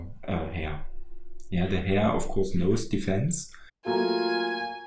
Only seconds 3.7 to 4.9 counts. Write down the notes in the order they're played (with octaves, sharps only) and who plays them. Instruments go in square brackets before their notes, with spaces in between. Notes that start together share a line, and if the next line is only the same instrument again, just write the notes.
[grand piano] F#3 A3 A#3 [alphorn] F4 [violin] G#5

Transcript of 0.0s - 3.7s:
uh, Heer. Yeah, the Heer of course knows defense.